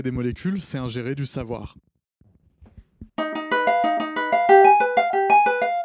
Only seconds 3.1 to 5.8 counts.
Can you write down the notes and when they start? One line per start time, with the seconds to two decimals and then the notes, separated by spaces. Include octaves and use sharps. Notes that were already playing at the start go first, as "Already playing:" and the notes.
3.18 D#4
3.35 D#4
3.51 B4
3.67 F5
3.84 D#4
4.00 D#4
4.16 B4
4.32 F5
4.49 G4
4.64 G#5
4.80 B4
4.97 F5
5.13 G4
5.30 G#5
5.46 B4
5.62 F5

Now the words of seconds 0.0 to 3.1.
des molécules, c'est ingérer du savoir.